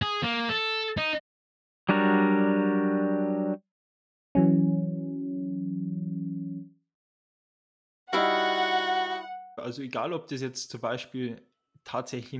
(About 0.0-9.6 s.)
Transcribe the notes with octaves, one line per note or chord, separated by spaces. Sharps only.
G#4
A#3
A4
D#4
F#3 G3 D4 F#4 A#4
E3 F#3 C#4
G3 D#4 E4 F#4 F5 F#5